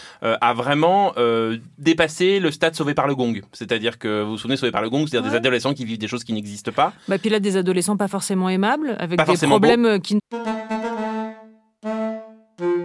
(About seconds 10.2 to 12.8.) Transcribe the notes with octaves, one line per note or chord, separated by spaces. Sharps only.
A#3
A3
A3
A#3
A3
A3
F3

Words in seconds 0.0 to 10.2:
euh, a vraiment euh, dépassé le stade sauvé par le gong. C'est-à-dire que vous vous souvenez, sauvé par le gong, c'est-à-dire des adolescents qui vivent des choses qui n'existent pas. Bah, puis là, des adolescents pas forcément aimables, avec Pas des problèmes euh, qui ne